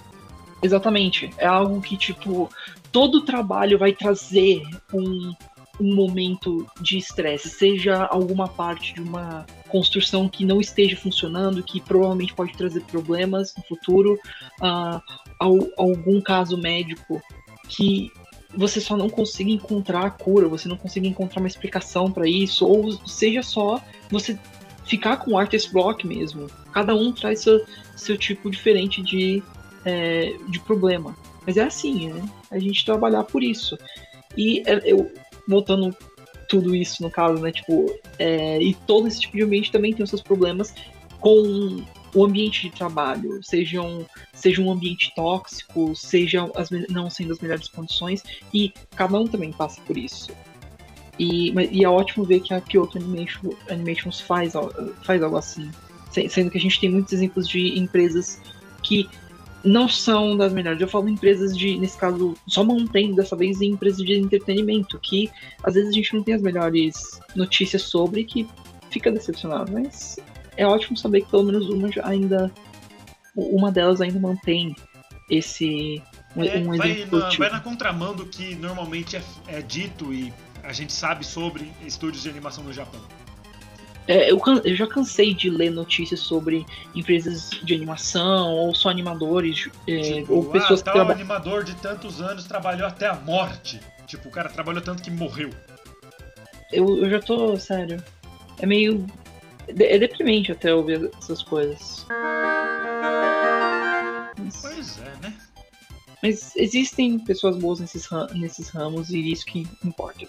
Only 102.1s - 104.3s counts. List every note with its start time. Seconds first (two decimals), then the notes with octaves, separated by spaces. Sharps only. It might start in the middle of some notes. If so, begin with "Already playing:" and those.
Already playing: A#3
102.22 D#4
102.43 G4
102.62 A#3
102.82 A#3
103.02 D#4 A#4
103.22 G4 D5
103.42 A#3 D#5
103.60 F4 A#5
103.71 A5
103.81 F4 G5
103.92 F5
104.02 A#3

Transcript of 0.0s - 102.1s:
Exatamente. É algo que, tipo, todo trabalho vai trazer um, um momento de estresse, seja alguma parte de uma construção que não esteja funcionando, que provavelmente pode trazer problemas no futuro, ah, al- algum caso médico que você só não consiga encontrar a cura, você não consiga encontrar uma explicação para isso, ou seja só você ficar com artist block mesmo. Cada um traz seu, seu tipo diferente de é, de problema. Mas é assim, né? A gente trabalhar por isso. E é, eu, voltando tudo isso no caso, né? Tipo, é, e todo esse tipo de ambiente também tem os seus problemas com o ambiente de trabalho, seja um, seja um ambiente tóxico, seja as, não sendo as melhores condições, e cada um também passa por isso. E, e é ótimo ver que a Kyoto Animation, Animations faz, faz algo assim. Se- Sendo que a gente tem muitos exemplos de empresas que não são das melhores. Eu falo empresas de, nesse caso, só mantém dessa vez em empresas de entretenimento, que às vezes a gente não tem as melhores notícias sobre que fica decepcionado, mas é ótimo saber que pelo menos uma ainda uma delas ainda mantém esse. Um, É, um vai, exemplo na, tipo. vai na contramão do que normalmente é, é dito e a gente sabe sobre estúdios de animação no Japão. É, eu, can- eu já cansei de ler notícias sobre empresas de animação ou só animadores é, Tipo, ou pessoas ah, que tal trabalham. animador de tantos anos trabalhou até a morte. Tipo, o cara trabalhou tanto que morreu. Eu, eu já tô, sério. É meio. É deprimente até ouvir essas coisas.